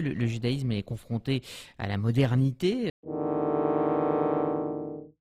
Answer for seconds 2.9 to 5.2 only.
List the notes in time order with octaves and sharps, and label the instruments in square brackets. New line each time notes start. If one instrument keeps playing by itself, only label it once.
[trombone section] A1 E2 D3 D#3